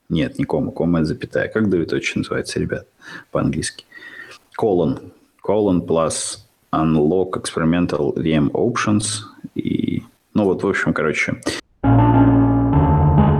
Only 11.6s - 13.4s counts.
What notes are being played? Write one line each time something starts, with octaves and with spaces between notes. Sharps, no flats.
A#1 A#2 C#4
D4
C#4
F1 D#2 D3
G#3